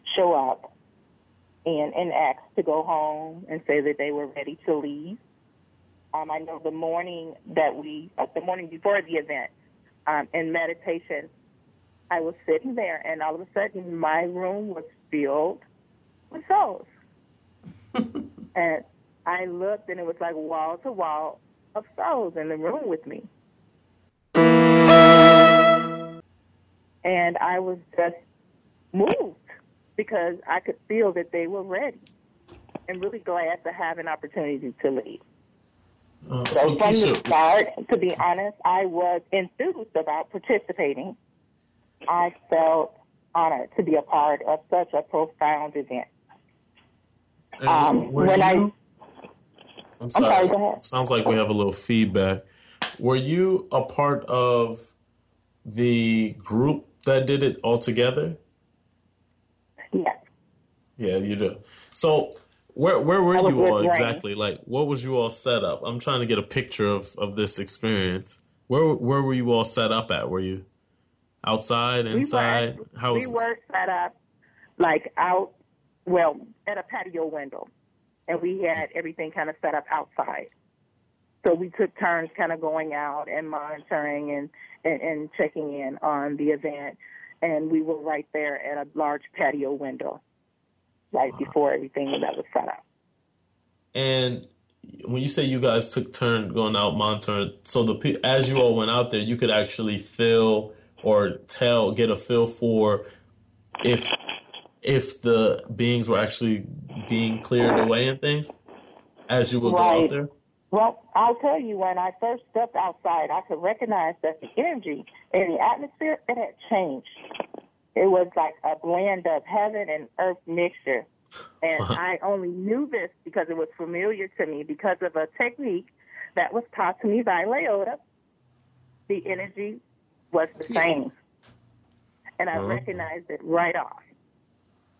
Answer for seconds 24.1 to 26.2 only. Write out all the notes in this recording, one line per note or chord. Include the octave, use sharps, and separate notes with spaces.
E3 A#3
E5